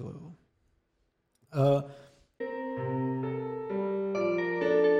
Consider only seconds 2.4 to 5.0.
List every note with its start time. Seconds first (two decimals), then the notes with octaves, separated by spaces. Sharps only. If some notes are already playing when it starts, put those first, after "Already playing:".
Already playing: C4 A#4
2.77 C3
3.23 A4
3.69 G3
4.15 F3 D5
4.38 A#4
4.61 D4 A4
4.84 A4